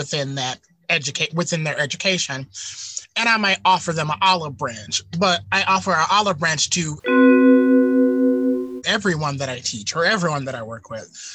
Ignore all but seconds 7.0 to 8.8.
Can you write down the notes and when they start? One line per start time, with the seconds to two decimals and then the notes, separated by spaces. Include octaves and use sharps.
7.04 C4 F#4 B4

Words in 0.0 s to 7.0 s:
within that educate within their education. And I might offer them an olive branch, but I offer an olive branch to